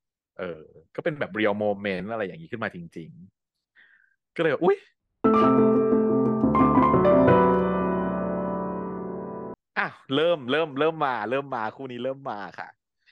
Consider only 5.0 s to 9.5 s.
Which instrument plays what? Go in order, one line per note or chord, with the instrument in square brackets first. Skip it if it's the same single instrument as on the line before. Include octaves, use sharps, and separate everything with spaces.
[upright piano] A3 E6
D6
C3 E6
A3
A3
A3
C3
A3
D2
C6
D2 D6
D2 B5
C6
F#3
D5
C3
F#3 B4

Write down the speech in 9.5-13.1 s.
อ้าวเริ่มเริ่มเริ่มมา เริ่มมาคู่นี้เริ่มมาค่ะ